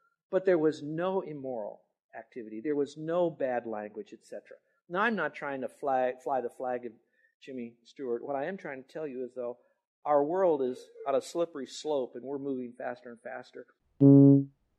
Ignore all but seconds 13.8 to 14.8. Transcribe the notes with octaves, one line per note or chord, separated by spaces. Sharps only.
C#3